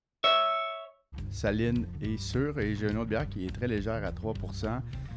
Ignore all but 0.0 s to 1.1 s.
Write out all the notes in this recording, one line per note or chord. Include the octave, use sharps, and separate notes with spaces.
C#5 E5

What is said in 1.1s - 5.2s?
saline et sûre. Et j'ai une autre bière qui est très légère à 3%